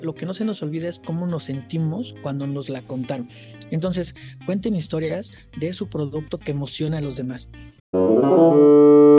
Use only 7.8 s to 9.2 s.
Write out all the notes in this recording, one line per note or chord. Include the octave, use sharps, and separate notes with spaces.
F#2
A2
B2
C#3
F#3
E3
D3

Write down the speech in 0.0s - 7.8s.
Lo que no se nos olvida es cómo nos sentimos cuando nos la contaron. Entonces, cuenten historias de su producto que emociona a los demás.